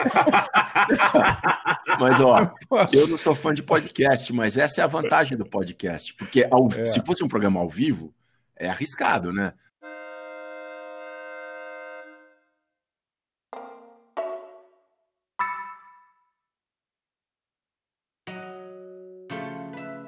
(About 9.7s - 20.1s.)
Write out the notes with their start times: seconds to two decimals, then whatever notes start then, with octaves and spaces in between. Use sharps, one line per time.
9.83 D#4 C5 F5
13.53 A#3 C4
14.17 F#4 C#5 E5
15.39 B5 D6 E6 A6 C#7
18.27 F#3 D#5
19.30 C#3 F3 A3 C6
19.73 B4 E5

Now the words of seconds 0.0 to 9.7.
mas, ó, eu não sou fã de podcast, mas essa é a vantagem do podcast. Porque ao, é. se fosse um programa ao vivo, é arriscado, né?